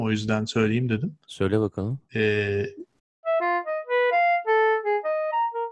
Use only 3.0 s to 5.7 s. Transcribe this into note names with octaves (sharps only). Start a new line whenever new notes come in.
E5
F4
D#5
B4
F5
A4
G#4
D#5
A#5
A#4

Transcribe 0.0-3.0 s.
O yüzden söyleyeyim dedim. Söyle bakalım. E,